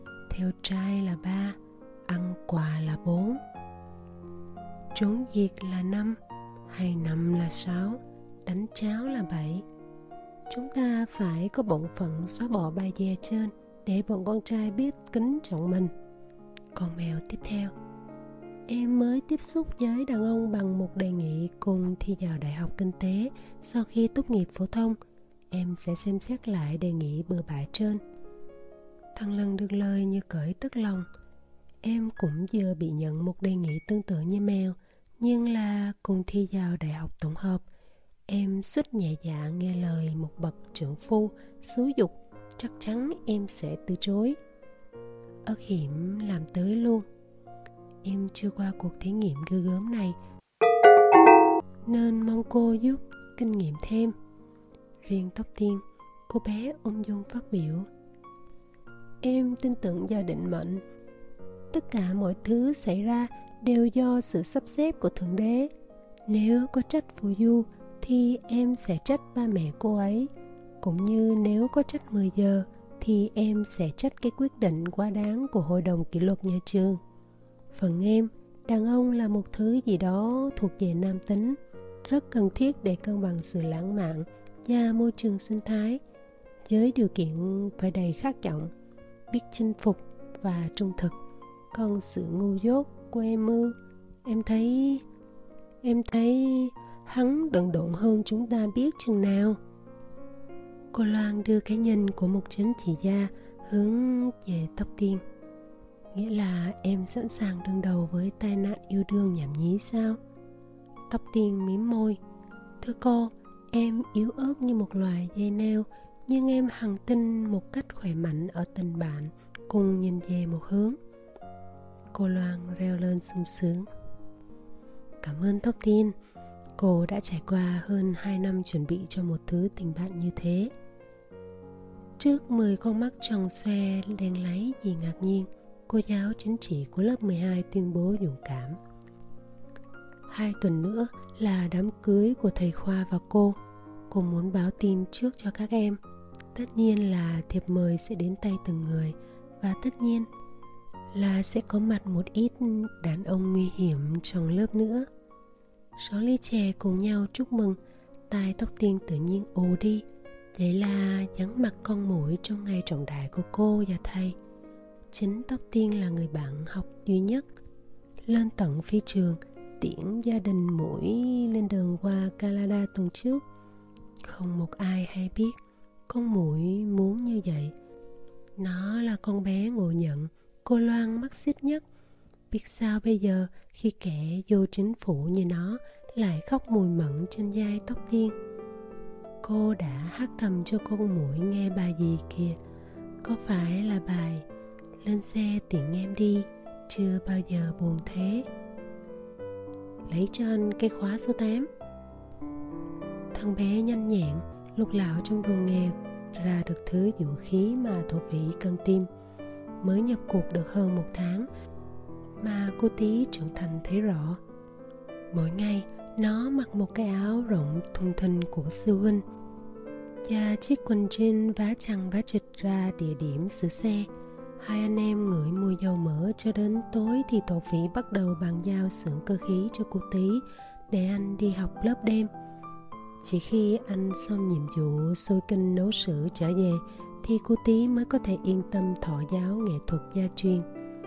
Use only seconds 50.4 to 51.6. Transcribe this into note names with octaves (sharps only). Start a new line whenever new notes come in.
A4 A#4 F5 D#6
G#4 C5 D#5 F5 F#5
G#4
E4 G4 F#5 G5 A#5
C#4 F#4 A4 F5 A#5